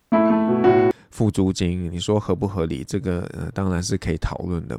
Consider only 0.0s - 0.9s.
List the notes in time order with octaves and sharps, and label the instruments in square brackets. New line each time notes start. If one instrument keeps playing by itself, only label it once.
[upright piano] A3 E4
A3
B2
A2 F#4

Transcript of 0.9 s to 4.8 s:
付租金，你说合不合理？这个呃，当然是可以讨论的。